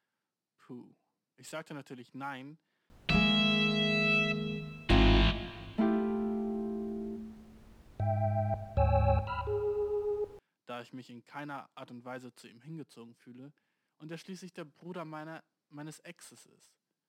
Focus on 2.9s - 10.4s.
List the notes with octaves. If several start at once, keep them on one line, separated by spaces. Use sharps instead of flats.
D#3 F3 G#3 A#3 E5
G#1 A2 E3 C4 D#4 F4
A3 E4 F4 G4
G#2 E5 G5
D2 G#2 C#5 G5 G#5 E6
B5 E6 F6
G#4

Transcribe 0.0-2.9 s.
Puh. Ich sagte natürlich nein,